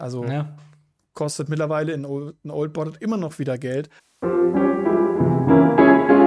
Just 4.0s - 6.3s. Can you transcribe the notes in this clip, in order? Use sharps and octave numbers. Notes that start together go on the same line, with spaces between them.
F3 C4 G4
G3 C#4 G4 C#5
F3 G#3 E4 G4
C3 E3 G#3
C#3 E3 A#3 C#4 E4
G#3 C#4 E4 G#4 C#5
G#3 C#4 F4 G#4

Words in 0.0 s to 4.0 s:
Also ja. kostet mittlerweile in Old, in Old Boarded immer noch wieder Geld.